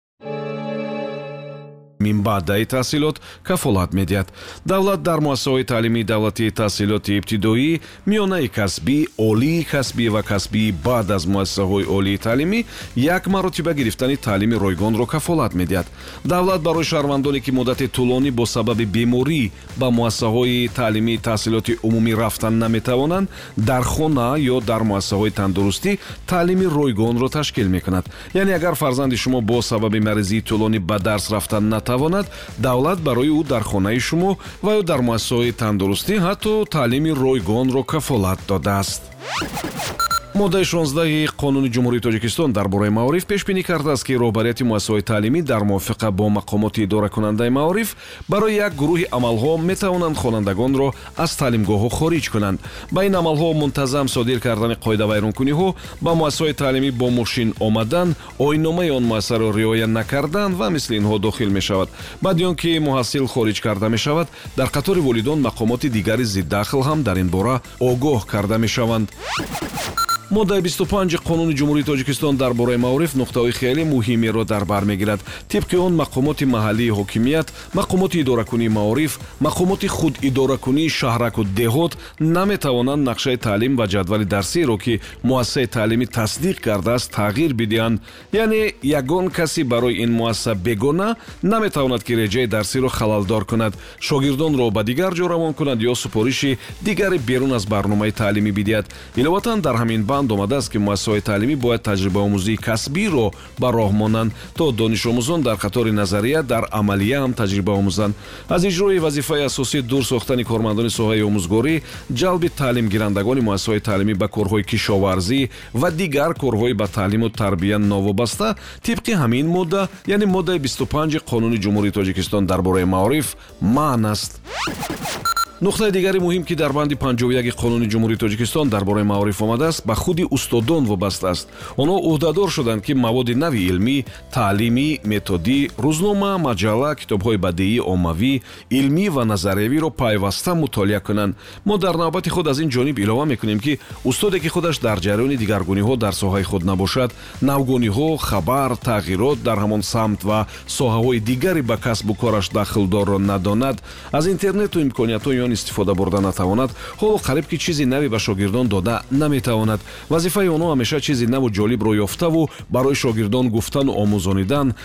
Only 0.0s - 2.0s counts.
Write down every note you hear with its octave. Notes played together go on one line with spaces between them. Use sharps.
D3 A3 G#4 C#5 D5 E6